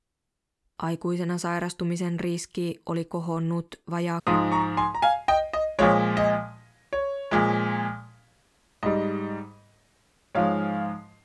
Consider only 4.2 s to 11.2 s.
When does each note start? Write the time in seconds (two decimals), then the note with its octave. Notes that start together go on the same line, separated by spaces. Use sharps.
4.27 G#2 F3 G#3 C6 D#6
4.52 A#5 C#6
4.77 G#5 C6
4.95 A#5
5.02 F5 G#5
5.28 D#5 G5
5.53 D#5
5.79 A#2 F3 G#3 C#5
6.17 D#5
6.93 C#5
7.31 A#2 F3 G#3
8.83 G#2 G3 D#5
10.35 G#2 F3 G#3 C#5 F5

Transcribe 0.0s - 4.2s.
Aikuisena sairastumisen riski oli kohonnut vajaa